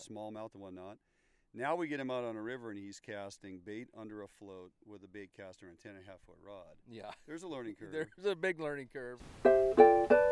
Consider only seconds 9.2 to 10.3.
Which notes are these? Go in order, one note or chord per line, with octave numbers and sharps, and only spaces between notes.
G4 C5 E5
F4 A4 D5 G5
B4 D5 A5